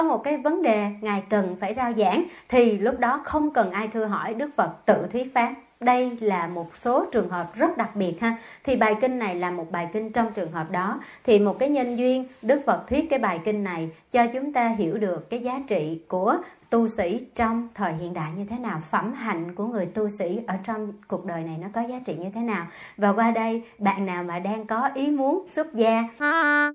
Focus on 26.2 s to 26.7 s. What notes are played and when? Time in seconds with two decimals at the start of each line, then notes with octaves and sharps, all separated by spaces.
26.21 D4
26.32 E4
26.42 D4